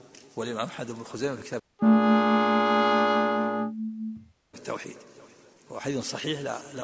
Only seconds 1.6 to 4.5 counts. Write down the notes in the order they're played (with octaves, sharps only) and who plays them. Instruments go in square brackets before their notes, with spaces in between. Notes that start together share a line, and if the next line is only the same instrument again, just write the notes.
[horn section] A#2 D4 G#4 [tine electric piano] A3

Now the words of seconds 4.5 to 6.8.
التوحيد. هو حديث صحيح لا لا